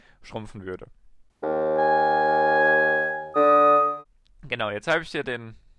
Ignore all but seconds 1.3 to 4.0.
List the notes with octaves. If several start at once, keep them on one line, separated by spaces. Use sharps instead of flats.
D#2
G#5
D3 D#6